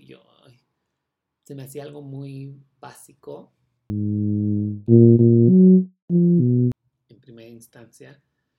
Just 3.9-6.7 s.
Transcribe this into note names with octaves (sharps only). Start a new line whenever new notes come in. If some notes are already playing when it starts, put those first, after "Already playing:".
Already playing: G#2
A#2
A#2
F#3
F3
B2